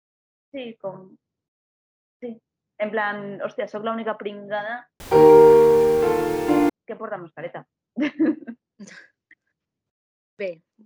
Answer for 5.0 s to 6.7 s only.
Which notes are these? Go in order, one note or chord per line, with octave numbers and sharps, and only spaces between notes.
D#2 D#3 A#3 G4 A#4
F4 A4
D4 F4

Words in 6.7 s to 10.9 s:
que porta mascareta. bé,